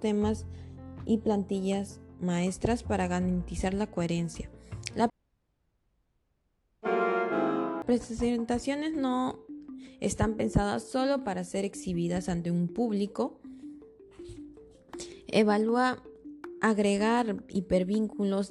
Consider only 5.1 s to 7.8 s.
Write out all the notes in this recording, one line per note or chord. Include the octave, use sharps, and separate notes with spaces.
F#3 G3 A3 A#3 F4 F#4
D#3 G#3 C4 E4